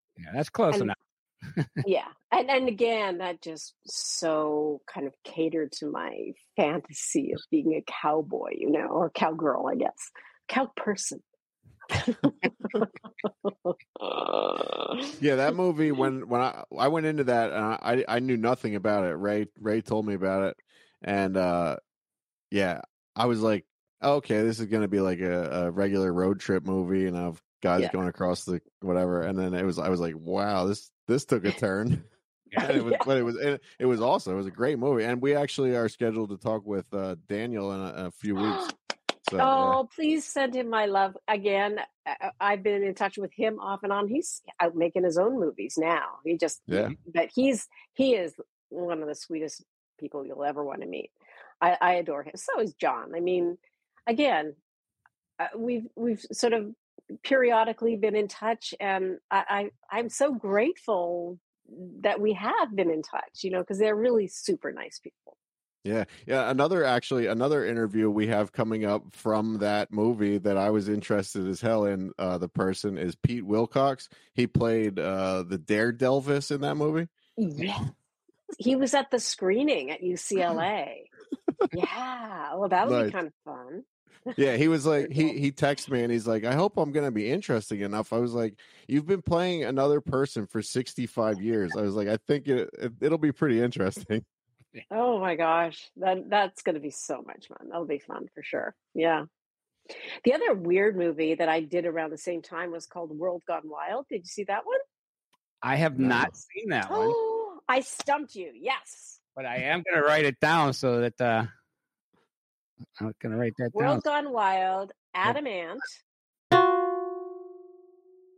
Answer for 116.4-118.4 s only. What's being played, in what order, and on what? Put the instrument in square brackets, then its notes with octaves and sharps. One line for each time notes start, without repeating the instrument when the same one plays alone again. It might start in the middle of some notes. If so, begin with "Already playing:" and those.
[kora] F4 F#4